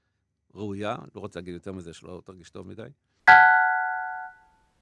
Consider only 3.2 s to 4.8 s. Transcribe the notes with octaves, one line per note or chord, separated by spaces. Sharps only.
F#5 A5 F6 F#6 G#6 B6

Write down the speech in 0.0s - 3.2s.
ראויה, לא רוצה להגיד יותר מזה, שלא תרגיש טוב מדי.